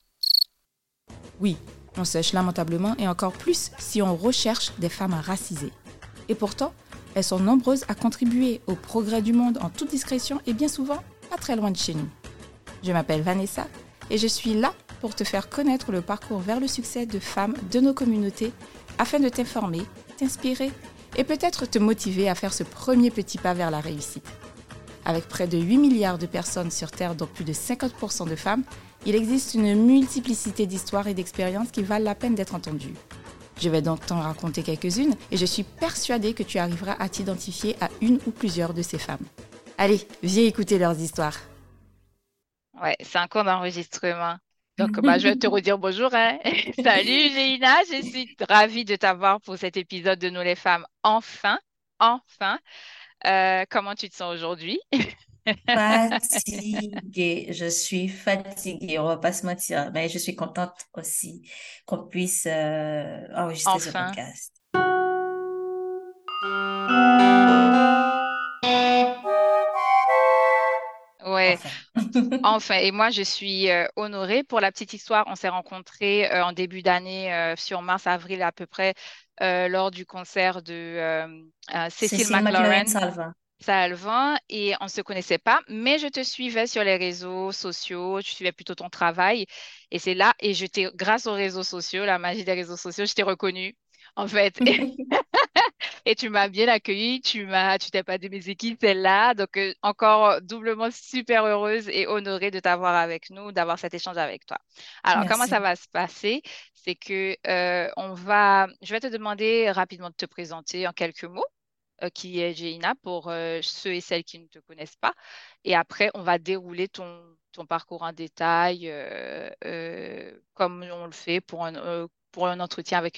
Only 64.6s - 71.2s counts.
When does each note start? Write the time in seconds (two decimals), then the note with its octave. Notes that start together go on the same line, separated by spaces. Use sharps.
64.74 F#4
66.28 D#6
66.43 G3 F6
66.88 C3 B3 E6 F#6 E7
67.19 G3
67.46 F#2 D#6
67.73 C4
68.63 B3
69.23 G4 D#5 G#5 D#6
69.73 F#5 G5 C6 C#6
70.08 C5 E5 A5 C#6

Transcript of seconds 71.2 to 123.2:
Ouais, enfin. enfin. Et moi, je suis euh, honorée. Pour la petite histoire, on s'est rencontrés en début d'année, sur mars-avril à peu près, lors du concert de Cécile, Cécile McLaurin Salvin et on ne se connaissait pas, mais je te suivais sur les réseaux sociaux, je suivais plutôt ton travail et c'est là, et je t'ai, grâce aux réseaux sociaux, la magie des réseaux sociaux, je t'ai reconnue en fait. et tu m'as bien accueilli, tu m'as, tu t'es pas de mes équipes, celle-là? Donc, euh, encore doublement super heureuse et honorée de t'avoir avec nous, d'avoir cet échange avec toi. Alors, comment ça va se passer? C'est que euh, on va, je vais te demander rapidement de te présenter en quelques mots. Euh, qui est Jaina pour euh, ceux et celles qui ne te connaissent pas. Et après, on va dérouler ton, ton parcours en détail euh, comme on le fait pour un, pour un entretien avec